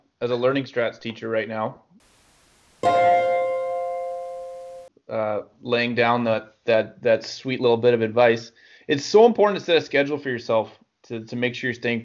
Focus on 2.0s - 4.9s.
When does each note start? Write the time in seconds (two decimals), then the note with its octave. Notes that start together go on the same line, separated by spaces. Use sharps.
2.83 C5 F5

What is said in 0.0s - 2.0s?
as a learning strats teacher right now,